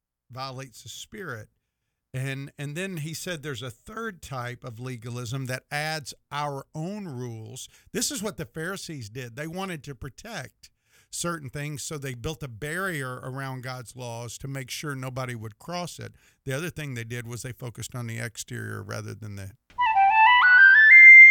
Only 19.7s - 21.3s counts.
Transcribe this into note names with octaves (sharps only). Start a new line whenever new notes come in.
B5
A5
G5
A5
B5
F#6
G6
A6
C7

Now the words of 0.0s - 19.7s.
violates the spirit. And and then he said there's a third type of legalism that adds our own rules. This is what the Pharisees did. They wanted to protect certain things, so they built a barrier around God's laws to make sure nobody would cross it. The other thing they did was they focused on the exterior rather than the